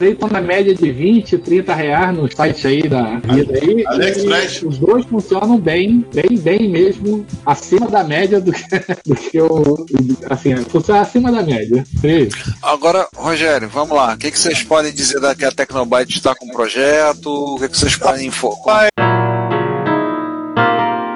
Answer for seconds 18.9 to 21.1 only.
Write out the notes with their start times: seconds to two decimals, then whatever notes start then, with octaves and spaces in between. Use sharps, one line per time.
18.98 A#2 F#3 E4
19.51 C#3 F3 F#3
19.86 D#4 E4
20.57 A#3 C4 F4 G4
20.79 A#4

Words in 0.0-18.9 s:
aí estão na média de 20, 30 reais no site aí da vida aí. AliExpress. Os dois funcionam bem, bem, bem mesmo, acima da média do que, do que eu. Assim, funciona acima da média. Sim. Agora, Rogério, vamos lá. O que, que vocês podem dizer da que a Tecnobyte está com o projeto? O que, que vocês podem informar?